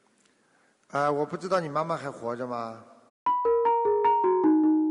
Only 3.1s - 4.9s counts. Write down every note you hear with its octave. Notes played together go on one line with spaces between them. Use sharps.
B5
A#4
A#5
G#4
A#5
F#4
D#4
D#4